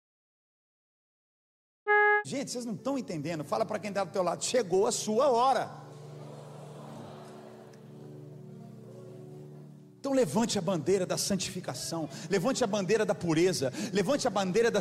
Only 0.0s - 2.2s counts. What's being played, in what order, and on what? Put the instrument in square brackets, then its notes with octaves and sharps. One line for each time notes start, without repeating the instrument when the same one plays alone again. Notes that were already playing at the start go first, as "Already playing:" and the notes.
[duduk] G#4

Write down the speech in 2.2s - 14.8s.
Gente, vocês não estão entendendo. Fala para quem está do teu lado, chegou a sua hora. Então levante a bandeira da santificação, levante a bandeira da pureza, levante a bandeira da